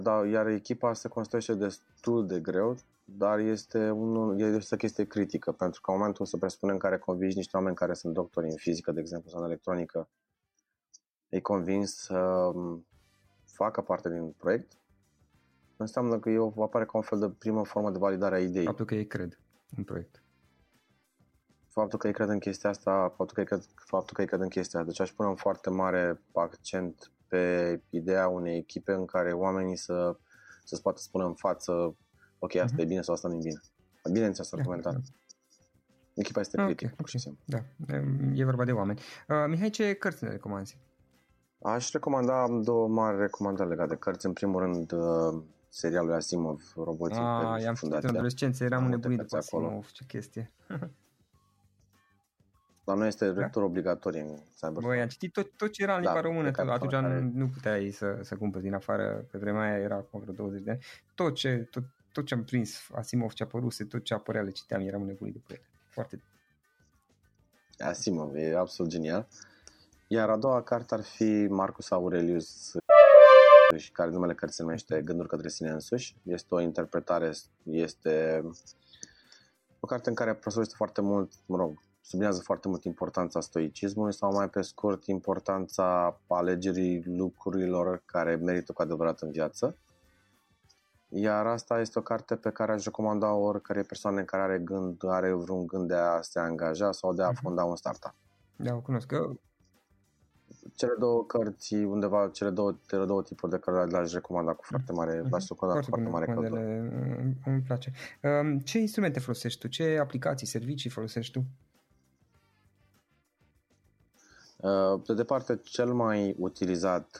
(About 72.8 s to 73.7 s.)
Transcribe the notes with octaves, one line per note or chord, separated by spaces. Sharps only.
D5 E5
C#5 D#5
C5 D5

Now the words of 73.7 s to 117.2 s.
și care numele cărții se numește Gânduri către sine însuși. Este o interpretare, este o carte în care profesorește foarte mult, mă rog, sublinează foarte mult importanța stoicismului sau mai pe scurt importanța alegerii lucrurilor care merită cu adevărat în viață. Iar asta este o carte pe care aș recomanda oricare persoană care are gând, are vreun gând de a se angaja sau de a mhm. fonda un startup. Da, o cunosc. Eu cele două cărți, undeva, cele două, cele două tipuri de cărți le-aș recomanda cu foarte mare, mm-hmm. l-aș recomanda cu foarte mare căldură. Îmi place. Um, ce instrumente folosești tu? Ce aplicații, servicii folosești tu? Uh, de departe, cel mai utilizat